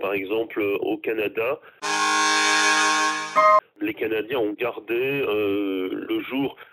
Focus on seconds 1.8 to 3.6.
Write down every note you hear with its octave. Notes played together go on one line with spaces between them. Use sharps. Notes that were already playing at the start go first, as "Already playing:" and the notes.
D#3 G#3
D#5 C6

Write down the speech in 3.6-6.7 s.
les Canadiens ont gardé le jour